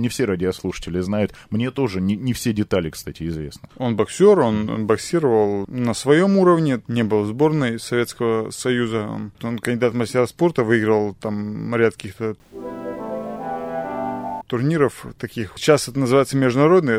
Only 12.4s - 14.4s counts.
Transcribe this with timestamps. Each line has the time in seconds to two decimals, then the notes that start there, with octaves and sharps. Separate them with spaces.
12.51 B2 G3 C4 E4 G4
12.62 B4
12.83 B4 D5
12.94 C2 C3 E3 A3 C5 E5
13.08 C5 E5
13.22 D5 F5
13.37 E2 C3 E3 E5 G5
13.80 B2 G3 D4
14.22 F5 A5